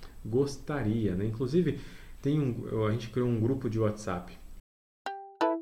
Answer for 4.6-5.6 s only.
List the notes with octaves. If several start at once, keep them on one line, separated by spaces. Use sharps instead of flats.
G4
E4 A4 B4